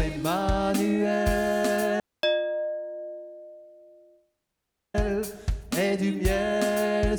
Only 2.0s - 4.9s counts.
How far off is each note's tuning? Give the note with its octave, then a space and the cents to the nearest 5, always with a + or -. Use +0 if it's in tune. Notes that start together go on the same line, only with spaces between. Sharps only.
F4 +0 D#5 -35